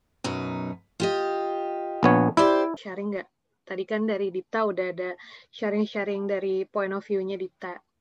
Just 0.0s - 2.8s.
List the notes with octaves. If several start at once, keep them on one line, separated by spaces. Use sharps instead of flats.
F#2 B2 D#4
F4 G4 D#5
A#1 B3 C#5
E4 G4 C5 D5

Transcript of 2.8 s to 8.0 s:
sharing nggak? Tadi kan dari Dipta udah ada sharing-sharing dari point of view-nya Dipta